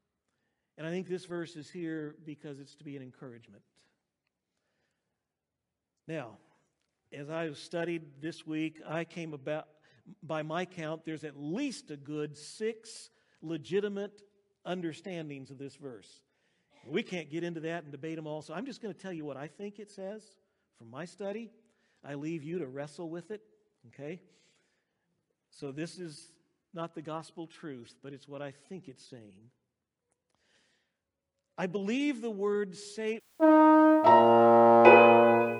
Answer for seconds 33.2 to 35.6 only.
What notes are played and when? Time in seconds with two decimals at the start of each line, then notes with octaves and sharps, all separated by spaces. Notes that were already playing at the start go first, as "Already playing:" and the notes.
33.41 D#4
34.04 A#2 E5 A#5
34.85 G#4 B4 D#7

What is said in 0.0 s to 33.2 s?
And I think this verse is here because it's to be an encouragement. Now, as I studied this week, I came about, by my count, there's at least a good six legitimate understandings of this verse. We can't get into that and debate them all, so I'm just going to tell you what I think it says from my study. I leave you to wrestle with it, okay? So this is not the gospel truth, but it's what I think it's saying. I believe the word say.